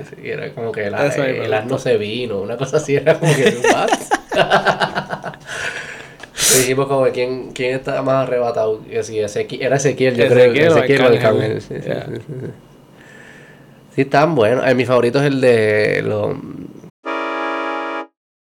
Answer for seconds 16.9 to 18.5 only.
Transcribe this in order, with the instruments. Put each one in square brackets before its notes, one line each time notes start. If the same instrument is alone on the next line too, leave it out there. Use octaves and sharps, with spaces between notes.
[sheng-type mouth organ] C#4 E4 G#4 A#4 D5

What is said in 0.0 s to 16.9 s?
sí, sí, era como que la- me el asno gustó. se vino, una cosa así, era como que dijimos como que quién, quién estaba más arrebatado, que si Ezequiel, era Ezequiel, yo creo que Ezequiel o Ezequiel o Arcángel. Sí, Ya. sí, sí. Sí, están buenos. Eh, mi favorito es el de los,